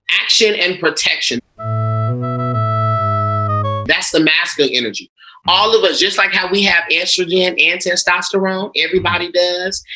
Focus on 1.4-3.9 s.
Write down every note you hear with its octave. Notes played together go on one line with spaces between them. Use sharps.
A2 E5
B2
E5
E5
A2 E5
G#2
D#5
C#5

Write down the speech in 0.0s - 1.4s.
Action and protection.